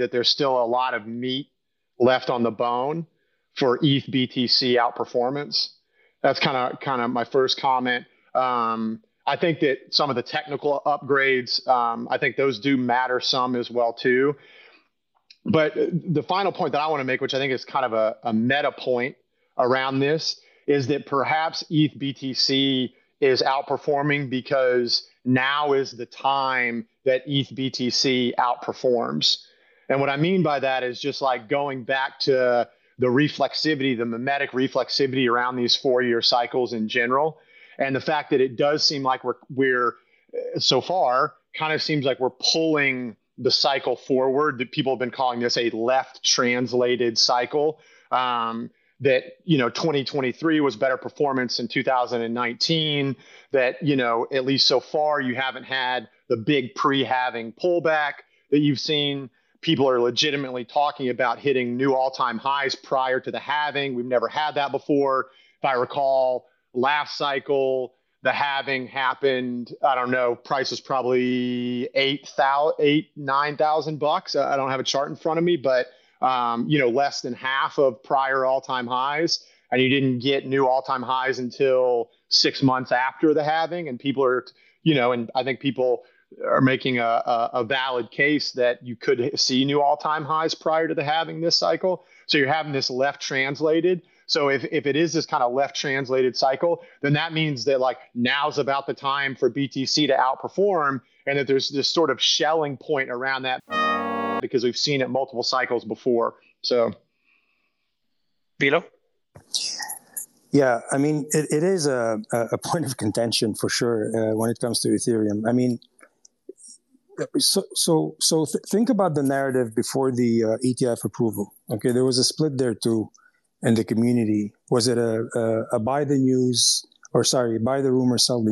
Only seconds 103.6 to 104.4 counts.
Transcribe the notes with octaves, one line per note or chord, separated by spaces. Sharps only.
G2 G3 A#3 C#4 D#5